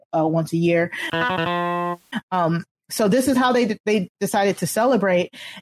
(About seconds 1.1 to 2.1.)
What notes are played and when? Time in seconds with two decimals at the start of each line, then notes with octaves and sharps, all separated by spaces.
1.13 E3
1.21 B3
1.30 F#3
1.38 E3
1.46 F3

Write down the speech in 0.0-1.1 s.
uh, once a year.